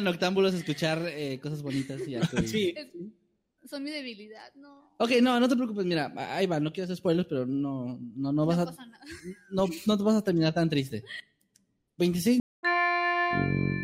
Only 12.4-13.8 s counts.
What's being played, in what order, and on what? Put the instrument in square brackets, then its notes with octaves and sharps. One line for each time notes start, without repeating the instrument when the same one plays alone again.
[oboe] F4 [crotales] A6 D7
[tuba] F#1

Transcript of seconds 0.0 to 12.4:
Noctámbulos a escuchar eh, cosas bonitas y Sí. son mi debilidad, no. Ok, no, no te preocupes, mira, ahí va, no quiero hacer spoilers, pero no, no, no vas a. No, no te vas a terminar tan triste. 26